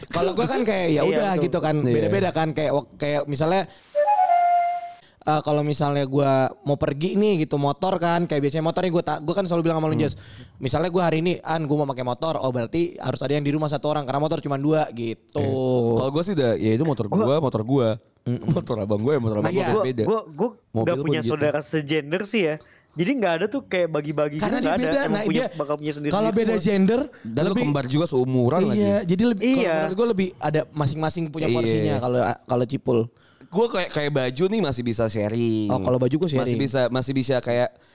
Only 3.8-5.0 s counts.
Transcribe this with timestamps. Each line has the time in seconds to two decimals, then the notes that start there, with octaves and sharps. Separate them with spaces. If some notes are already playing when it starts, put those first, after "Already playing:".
3.95 D5
4.06 G#5
4.17 F#5
4.28 F5